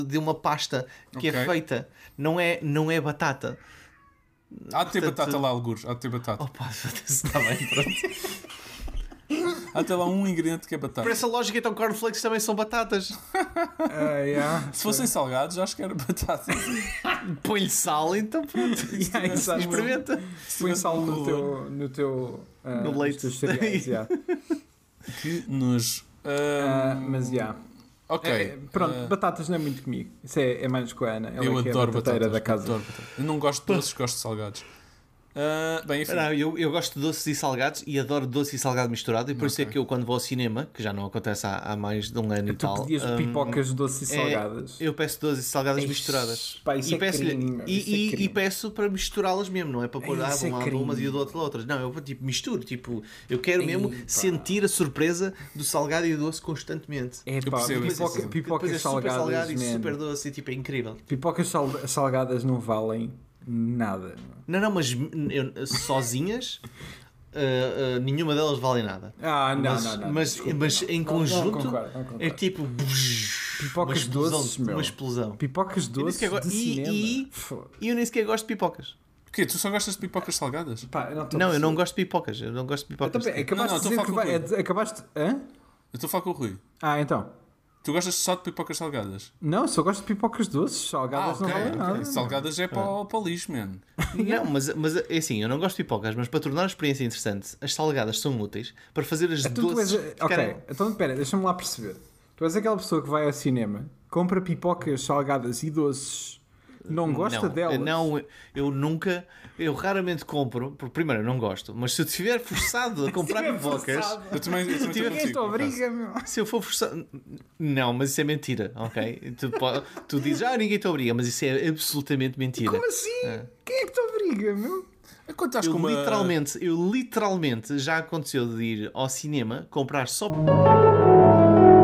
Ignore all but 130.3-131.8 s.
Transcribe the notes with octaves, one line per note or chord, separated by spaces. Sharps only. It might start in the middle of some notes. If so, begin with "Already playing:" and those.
Already playing: D#3
G#2 C#5
A4
G#3
A4
E3
F#4
G#2 E4
G#3 E4
F#4
D#3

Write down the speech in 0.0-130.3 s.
de uma pasta que é Ok. feita, não é, não é batata. Há de ter Portanto- batata lá, algures. Há de ter batata. Opa, está bem, pronto. Há até lá um ingrediente que é batata. Por essa lógica, então cornflakes também são batatas. Ah, yeah, Se fossem salgados, acho que era batata. Põe-lhe sal, então pronto. Yeah. Experimenta. Põe sal no teu, no teu ah, No leite. cereais, yeah. Que nojo. Ahm, mas já. Ok. É, pronto, ah, batatas não é muito comigo. Isso é, é mais com a Ana. Ela eu é é adoro batateira batatas. da casa. adoro batatas. Eu não gosto de doces, gosto de salgados. Ah, bem, enfim. Não, eu, eu gosto de doces e salgados e adoro doce e salgado misturado e por isso é que eu quando vou ao cinema, que já não acontece há, há mais de um ano e Tu tal, pedias hum, pipocas doces e é, salgadas. eu peço doces e salgadas Eish, misturadas. pá, isso e, é peço crime, e, é e- crime. e peço para misturá-las mesmo, não é para pôr ah, de é um lado umas e do outro outras. Não, eu tipo misturo, tipo, eu quero mesmo pá. sentir a surpresa do salgado e do doce constantemente. É pá, percebo pipoca, pipocas é super salgadas, salgado e super doce e tipo é incrível. Pipocas sal- salgadas não valem nada. Não, não, mas eu- sozinhas ah, ah, nenhuma delas vale nada. Ah, não, mas, não, não. mas, desculpa. mas em Não, não conjunto concordo, não concordo. é tipo Pipocas uma explosão, doces, meu. Uma explosão. Pipocas doces de e- e-. E eu nem sequer gosto de pipocas. O quê? Tu só gostas de pipocas salgadas? Pá, eu não, Não, eu não gosto de pipocas. Eu não gosto de pipocas. pera, acabaste Não, não, de dizer que vai. é- Acabaste. Hã? Eu estou a falar com o Rui. Ah, então. Tu gostas só de pipocas salgadas? Não, só gosto de pipocas doces. Salgadas ah, ok. não valem nada. Salgadas é para, o- para o lixo, man. Não, mas, mas é assim, eu não gosto de pipocas, mas para tornar a experiência interessante, as salgadas são úteis para fazer as Então tu és. doces. Ok, então espera, deixa-me lá perceber. Tu és aquela pessoa que vai ao cinema, compra pipocas salgadas e doces, não gosta não, delas. Não, eu nunca, eu raramente compro, porque primeiro eu não gosto, mas se eu estiver forçado a comprar pipocas. Eu também, eu também tiver- acaso. obriga, meu. se eu for forçado. Não, mas isso é mentira, ok? Tu, tu dizes, ah, ninguém te obriga, mas isso é absolutamente mentira. Como assim? Quem é que te obriga, meu? Estás Eu uma... literalmente, eu literalmente já aconteceu de ir ao cinema comprar só